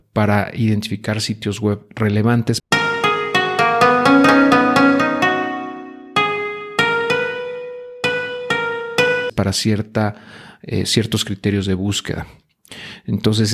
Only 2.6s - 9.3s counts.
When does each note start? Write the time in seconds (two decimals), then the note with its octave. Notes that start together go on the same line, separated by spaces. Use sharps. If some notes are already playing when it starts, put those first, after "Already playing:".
2.72 A#4
3.04 G#4
3.35 F#4
3.59 A#3
3.81 B3
4.05 C#4
4.24 C#4 D#4
4.52 B3
4.76 C#4
4.99 D#4
5.22 F#4
6.16 G#4
6.79 A#4
7.10 B4
8.04 B4
8.50 A#4
8.98 B4